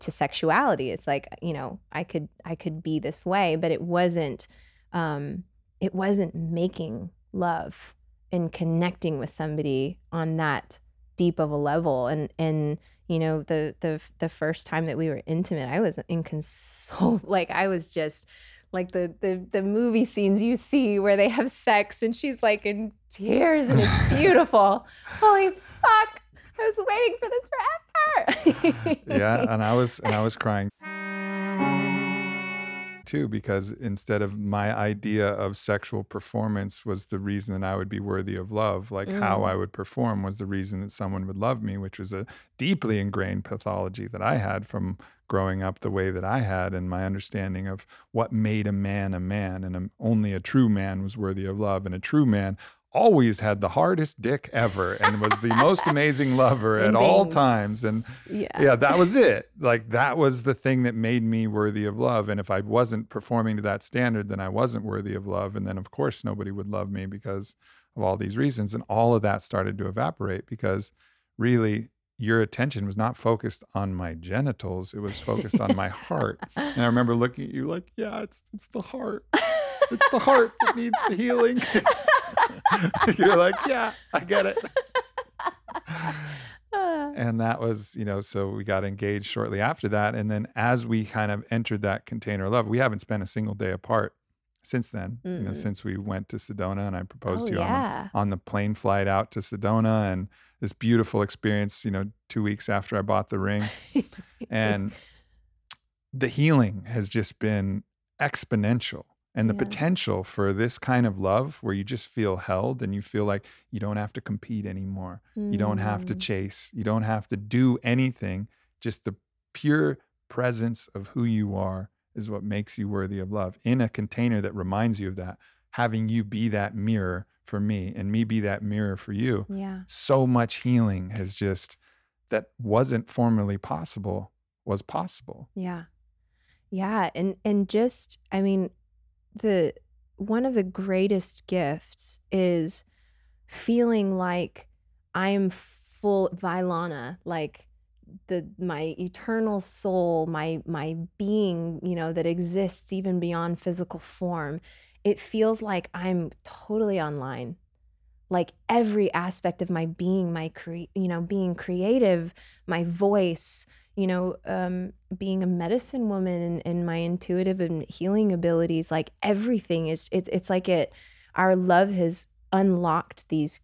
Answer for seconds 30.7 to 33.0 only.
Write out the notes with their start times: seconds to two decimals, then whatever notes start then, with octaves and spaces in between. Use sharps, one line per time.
30.83 G3 D#4
31.59 C#3 C#4 F#4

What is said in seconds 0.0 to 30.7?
to sexuality. It's like you know I could I could be this way, but it wasn't um, it wasn't making love and connecting with somebody on that deep of a level. And and you know the the the first time that we were intimate i was inconsolable like i was just like the the the movie scenes you see where they have sex and she's like in tears and it's beautiful. Holy fuck i was waiting for this forever yeah and i was and i was crying